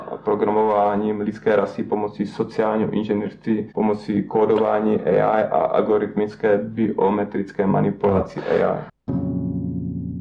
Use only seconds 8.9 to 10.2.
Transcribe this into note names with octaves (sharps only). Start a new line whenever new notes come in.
A#1 F2 C#3 F#3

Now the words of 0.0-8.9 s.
programováním lidské rasy pomocí sociálního inženýrství, pomocí kódování AI a algoritmické biometrické manipulaci AI.